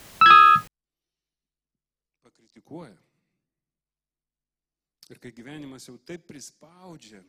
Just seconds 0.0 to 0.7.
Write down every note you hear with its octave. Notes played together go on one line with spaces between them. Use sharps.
D#6 E6 G#6